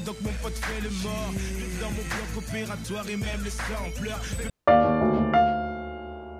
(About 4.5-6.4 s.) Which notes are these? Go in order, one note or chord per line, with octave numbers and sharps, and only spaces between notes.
D#2 D5 F5
D#2
D2
D2
F5